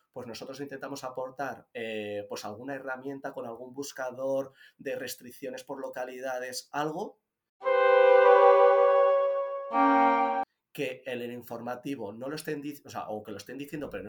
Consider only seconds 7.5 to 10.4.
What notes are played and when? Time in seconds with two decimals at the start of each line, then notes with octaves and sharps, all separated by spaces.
7.65 G4 B4 C5
8.24 C#5
9.73 A#3 C#4 G5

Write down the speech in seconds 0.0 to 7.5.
pues nosotros intentamos aportar eh, pues alguna herramienta con algún buscador de restricciones por localidades, algo